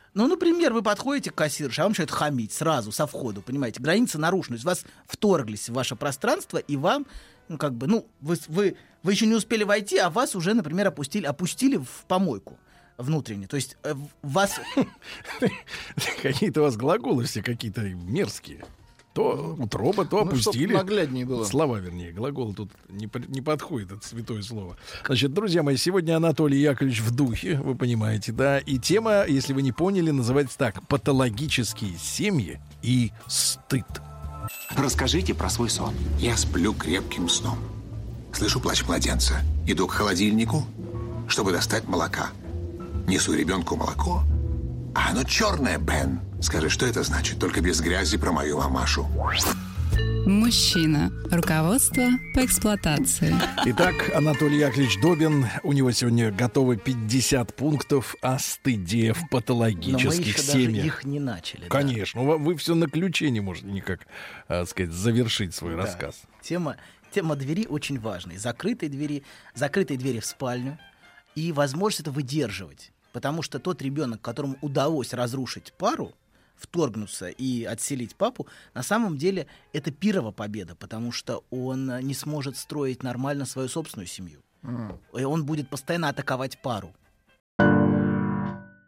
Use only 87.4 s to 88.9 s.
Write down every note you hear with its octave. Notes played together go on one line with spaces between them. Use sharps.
G1 A#2 D3 F#6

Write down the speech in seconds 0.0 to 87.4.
Ну, например, вы подходите к кассирше, а вам начинают хамить сразу, со входу, понимаете? Границы нарушены. То есть вас вторглись в ваше пространство, и вам, ну, как бы, ну, вы, вы, вы еще не успели войти, а вас уже, например, опустили, опустили в помойку внутренне. То есть э, вас... Какие-то у вас глаголы все какие-то мерзкие. То утроба, то Ну, опустили. нагляднее было. Слова, вернее, глагол тут не, не подходит, это святое слово. Значит, друзья мои, сегодня Анатолий Яковлевич в духе, вы понимаете, да, и тема, если вы не поняли, называется так «Патологические семьи и стыд». Расскажите про свой сон. Я сплю крепким сном. Слышу плач младенца. Иду к холодильнику, чтобы достать молока. Несу ребенку молоко. А оно черное, Бен. Скажи, что это значит? Только без грязи про мою мамашу. Мужчина. Руководство по эксплуатации. Итак, Анатолий Яковлевич Добин, у него сегодня готовы 50 пунктов о стыде в Но мы патологических еще даже семьях. их не начали. да. Конечно, вы, вы все на ключе не можете никак, а, сказать, завершить свой Да. рассказ. Тема, тема двери очень важная. Закрытые двери, закрытые двери в спальню и возможность это выдерживать. Потому что тот ребенок, которому удалось разрушить пару, вторгнуться и отселить папу, на самом деле это пирова победа, потому что он э, не сможет строить нормально свою собственную семью. И он будет постоянно атаковать пару.